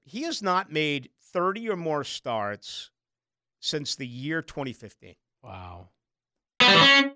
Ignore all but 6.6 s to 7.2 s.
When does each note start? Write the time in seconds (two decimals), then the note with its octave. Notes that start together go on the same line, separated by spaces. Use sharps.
6.61 B3
6.68 G3
6.75 E3
6.81 C#4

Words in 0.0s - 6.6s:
He has not made 30 or more starts since the year 2015. Wow.